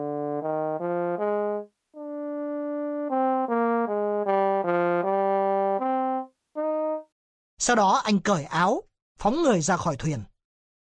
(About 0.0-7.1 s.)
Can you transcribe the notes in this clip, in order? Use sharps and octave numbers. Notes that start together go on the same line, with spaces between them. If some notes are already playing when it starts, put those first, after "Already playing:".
Already playing: D3
D#3
F3
G#3
D4
C4
A#3
G#3
G3
F3
G3
C4
D#4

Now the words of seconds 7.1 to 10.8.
Sau đó anh cởi áo, phóng người ra khỏi thuyền.